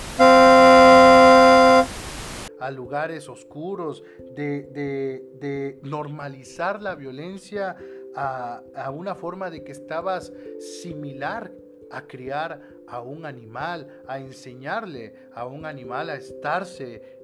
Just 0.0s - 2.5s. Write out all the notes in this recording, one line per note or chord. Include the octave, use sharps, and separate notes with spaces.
C4 F5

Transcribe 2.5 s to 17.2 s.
a lugares oscuros, de, normalizar la violencia a, a, una forma de que estabas similar a criar a un animal, a enseñarle a un animal a estarse